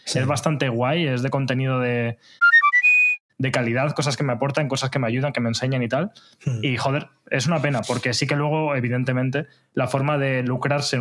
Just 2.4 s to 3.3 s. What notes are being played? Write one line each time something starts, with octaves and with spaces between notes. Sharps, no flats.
F6
A#6
D6
B6
D#7